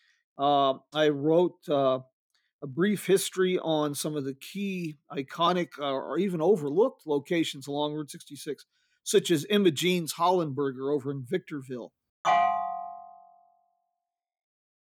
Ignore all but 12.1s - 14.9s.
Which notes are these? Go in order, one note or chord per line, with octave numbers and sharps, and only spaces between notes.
F5 F#5 G#5 C6 C#6 D#6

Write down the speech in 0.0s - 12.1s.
Uh, I wrote uh, a brief history on some of the key, iconic, uh, or even overlooked locations along Route 66, such as Emma Jean's Holland Burger over in Victorville